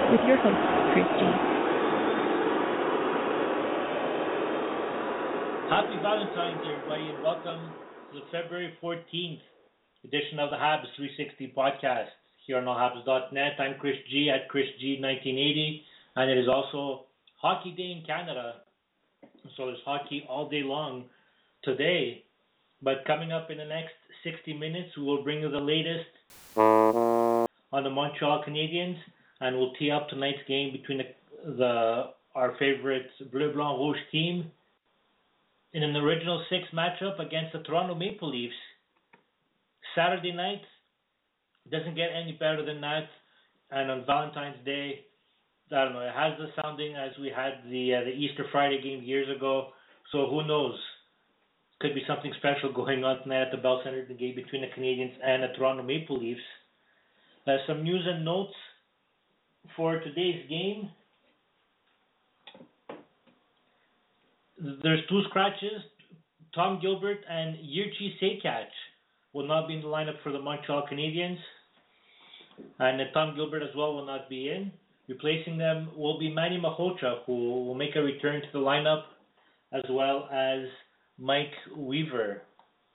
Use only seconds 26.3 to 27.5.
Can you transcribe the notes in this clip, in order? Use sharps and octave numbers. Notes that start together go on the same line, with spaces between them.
A2
A#2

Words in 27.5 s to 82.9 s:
on the Montreal Canadiens, and we'll tee up tonight's game between the, the our favorite Bleu Blanc Rouge team in an original six matchup against the Toronto Maple Leafs. Saturday night doesn't get any better than that, and on Valentine's Day, I don't know. It has the sounding as we had the uh, the Easter Friday game years ago. So who knows? Could be something special going on tonight at the Bell Center, the game between the Canadiens and the Toronto Maple Leafs. Uh, some news and notes for today's game. There's two scratches. Tom Gilbert and Jiri Sekac will not be in the lineup for the Montreal Canadiens. And Tom Gilbert as well will not be in. Replacing them will be Manny Malhotra, who will make a return to the lineup, as well as Mike Weaver,